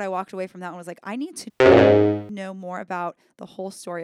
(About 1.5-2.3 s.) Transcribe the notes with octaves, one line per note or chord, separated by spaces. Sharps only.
C3
F#2
A#2
G#2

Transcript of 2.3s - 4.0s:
know more about the whole story